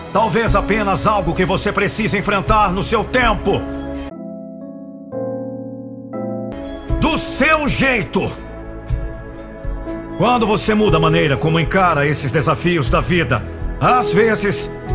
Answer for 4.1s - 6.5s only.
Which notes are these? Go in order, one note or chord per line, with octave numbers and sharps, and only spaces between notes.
F3 G#3 C4 E4 E5
C#4 C#5
A#2 G3 A#3 C4 C#4 C5
A#2 G#3 C4 E4 E5